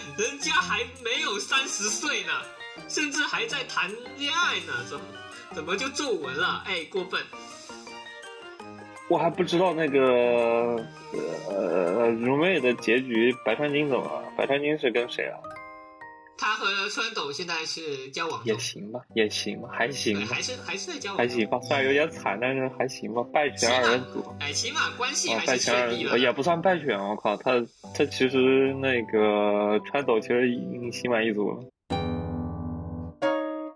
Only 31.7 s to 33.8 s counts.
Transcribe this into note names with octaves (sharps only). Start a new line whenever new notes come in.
G1 E2 G5
D#4 C#5 F5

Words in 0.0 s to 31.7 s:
人家还没有三十岁呢，甚至还在谈恋爱呢，怎么怎么就皱纹了？哎，过分！我还不知道那个呃如妹的结局，白川金怎么了？白川金是跟谁啊？他和川斗现在是交往也，行吧，也行吧，还行，吧，还是还是在交往。还行吧。虽然有点惨，但是还行吧。败犬二人组，哎，起码关系啊，还是败犬二顺利了。人组也不算败犬，我靠，他他其实那个川斗其实已经心满意足了。